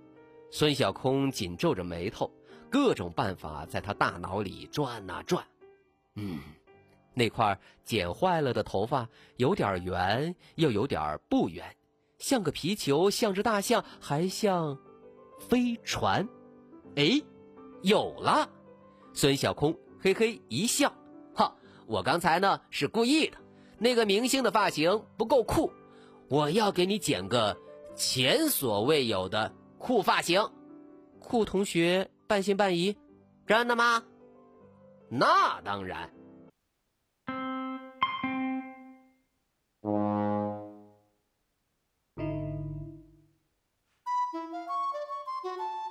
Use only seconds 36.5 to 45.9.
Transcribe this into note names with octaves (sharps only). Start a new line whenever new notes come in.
C4
C6
C4
G#2
G#1 D3 D#4 E4
B5
E4
F5
C#6
D5
C#6
C6
F#4
A5